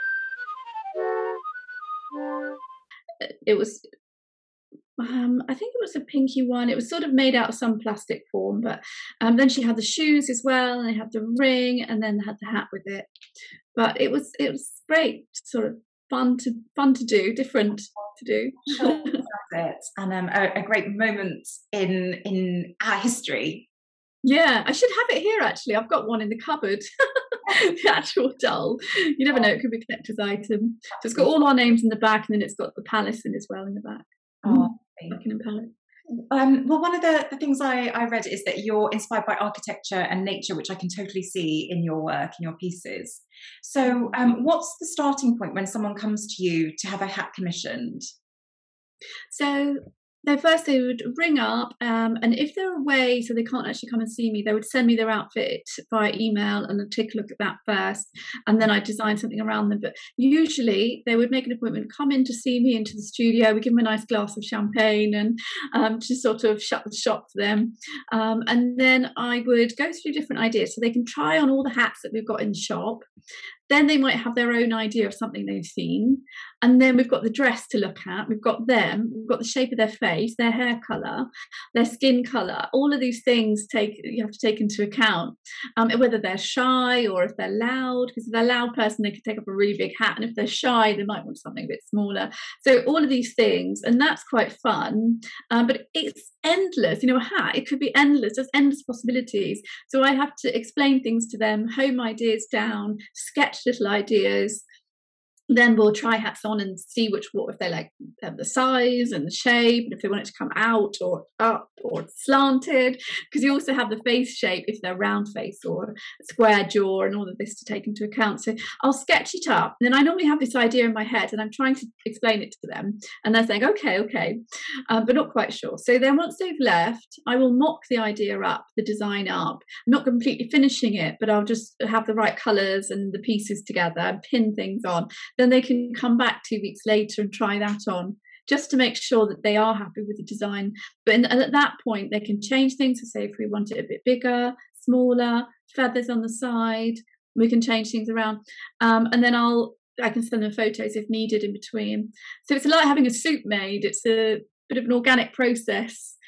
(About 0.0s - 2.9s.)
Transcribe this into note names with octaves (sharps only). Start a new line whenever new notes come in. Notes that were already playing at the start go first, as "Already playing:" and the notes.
Already playing: G6
F#6
D#6
C6
A#5
A5
G5
F#4 A4 C5 D#5
F#5
A5
A#5
C6
D#6
F#6
F#6
D#6
D4 G4 C5 C6
A#5
C6
F#6
D6
C6
C6